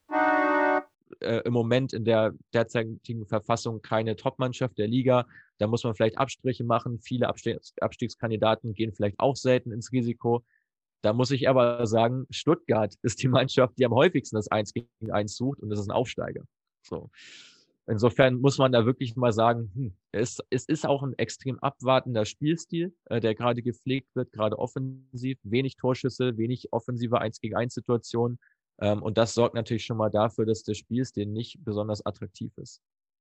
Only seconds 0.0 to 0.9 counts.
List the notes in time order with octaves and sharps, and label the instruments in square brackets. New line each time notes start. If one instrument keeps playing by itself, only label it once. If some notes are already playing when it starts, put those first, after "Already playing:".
[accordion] D4 D#4 F#4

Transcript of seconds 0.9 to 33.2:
äh, im Moment in der derzeitigen Verfassung keine Topmannschaft der Liga. Da muss man vielleicht Abstriche machen. Viele Abstiegs Abstiegskandidaten gehen vielleicht auch selten ins Risiko. Da muss ich aber sagen, Stuttgart ist die Mannschaft, die am häufigsten das Eins gegen Eins sucht und das ist ein Aufsteiger. So. Insofern muss man da wirklich mal sagen, hm, es, es ist auch ein extrem abwartender Spielstil, äh, der gerade gepflegt wird, gerade offensiv, wenig Torschüsse, wenig offensive 1 gegen 1 Situationen. Ähm, und das sorgt natürlich schon mal dafür, dass der Spielstil nicht besonders attraktiv ist.